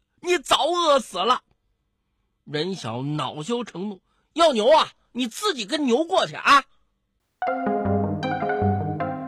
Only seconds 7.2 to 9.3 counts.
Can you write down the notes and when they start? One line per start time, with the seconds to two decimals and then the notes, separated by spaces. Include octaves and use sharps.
7.42 F#5
7.47 C4 F5
7.66 G#3
7.85 G2
8.04 D#3
8.23 C4 G5
8.31 F#5
8.40 G#3 F5
8.49 F#5
8.62 G2
8.80 D#3
9.00 C4 F5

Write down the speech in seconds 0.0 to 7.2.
你早饿死了。”任晓恼羞成怒：“要牛啊，你自己跟牛过去啊！”